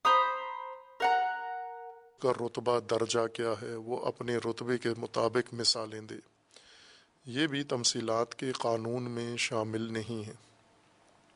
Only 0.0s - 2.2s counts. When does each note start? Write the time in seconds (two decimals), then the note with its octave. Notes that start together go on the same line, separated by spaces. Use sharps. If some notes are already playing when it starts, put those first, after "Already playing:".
0.05 C5 A#5 B5 D#6
1.00 A#4 F#5 A#5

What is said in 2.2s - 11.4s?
کا رتبہ، درجہ کیا ہے، وہ اپنے رتبے کے مطابق مثالیں دے۔ یہ بھی تمثیلات کے قانون میں شامل نہیں ہے